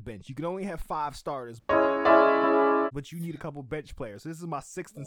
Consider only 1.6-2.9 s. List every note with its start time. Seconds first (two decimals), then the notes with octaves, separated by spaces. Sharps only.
1.69 G#3 C#4 E4 G#4 C#5 D#5
2.05 G#3 C#4 E4 G#4 D5 E5
2.41 G#3 C#4 E4 G#4